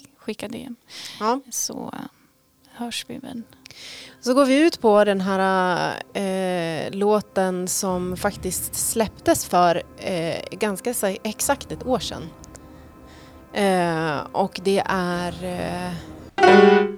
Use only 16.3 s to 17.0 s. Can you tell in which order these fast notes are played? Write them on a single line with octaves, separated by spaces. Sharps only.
G4 F#4 G3 G#3